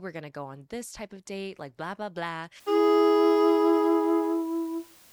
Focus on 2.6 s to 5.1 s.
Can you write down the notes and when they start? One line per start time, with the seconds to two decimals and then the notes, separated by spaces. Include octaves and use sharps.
2.67 E4 G#4